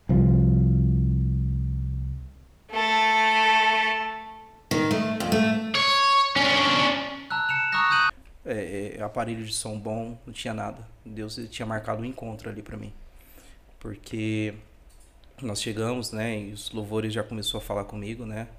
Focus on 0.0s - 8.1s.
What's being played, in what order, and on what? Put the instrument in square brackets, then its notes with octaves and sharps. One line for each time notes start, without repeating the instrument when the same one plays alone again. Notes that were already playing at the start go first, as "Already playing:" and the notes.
[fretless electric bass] C2 F3
[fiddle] A3 A4
[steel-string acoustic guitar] D#3
A3
F2
A3
[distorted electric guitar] C#5
[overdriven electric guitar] C#4 D4
[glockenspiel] A5 A#5 E6 F#6
A5 C#7 E7 F7
A#5 C#6 D#6 E6 F#6 A#6
D#6 F#6 G6 D#7 F#7